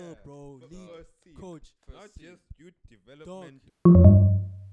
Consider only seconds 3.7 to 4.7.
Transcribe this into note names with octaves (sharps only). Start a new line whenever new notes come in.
F3
F2
G2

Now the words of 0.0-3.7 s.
Yeah, bro. for Lead first team. coach. Not First team. just youth Dog development